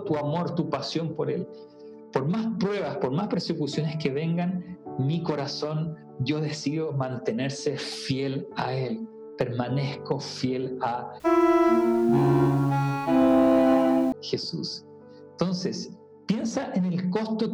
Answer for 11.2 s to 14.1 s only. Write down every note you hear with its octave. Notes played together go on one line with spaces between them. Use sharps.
E4 F4
A#3
D2 C#3
C#4
E3 C4 E4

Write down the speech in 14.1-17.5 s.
Jesús. Entonces, piensa en el costo